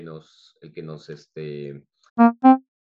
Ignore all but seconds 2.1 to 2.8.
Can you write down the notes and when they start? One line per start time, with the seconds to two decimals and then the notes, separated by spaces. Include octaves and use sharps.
2.19 A#3
2.44 C4